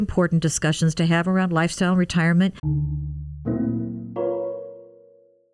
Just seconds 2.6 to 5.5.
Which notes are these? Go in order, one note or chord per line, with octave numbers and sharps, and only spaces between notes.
D2 D3 D#3
A#2 F#3 A3 A#3 C4 E4
F4 A#4 B4 C#5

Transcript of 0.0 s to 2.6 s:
important discussions to have around lifestyle and retirement,